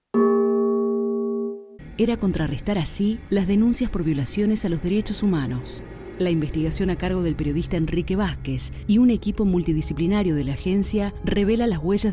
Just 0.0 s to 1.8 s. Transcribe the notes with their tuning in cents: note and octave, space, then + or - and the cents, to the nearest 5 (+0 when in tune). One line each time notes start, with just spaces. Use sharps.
A#3 -15 G4 +45